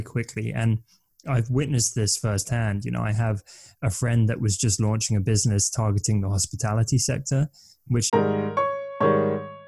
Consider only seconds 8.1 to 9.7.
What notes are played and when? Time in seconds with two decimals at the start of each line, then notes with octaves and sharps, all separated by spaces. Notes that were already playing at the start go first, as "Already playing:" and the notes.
8.13 G#2 D#3 G3 A#4 A#5
8.57 C#5 C#6
9.00 G#2 D#3 G3 C#5 C#6